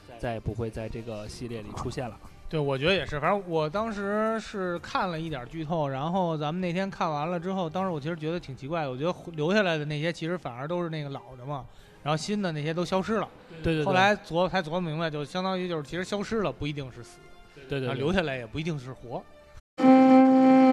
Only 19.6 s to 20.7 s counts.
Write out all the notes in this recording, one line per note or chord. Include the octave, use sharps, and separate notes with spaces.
C4
C4